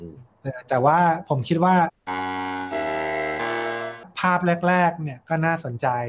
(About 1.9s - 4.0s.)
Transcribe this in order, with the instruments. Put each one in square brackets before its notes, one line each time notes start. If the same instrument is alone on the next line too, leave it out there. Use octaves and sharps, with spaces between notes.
[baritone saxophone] F#2
[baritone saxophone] D#2 [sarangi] E5
[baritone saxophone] A#2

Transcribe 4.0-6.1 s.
ภาพแรก ๆ เนี่ยก็น่าสนใจ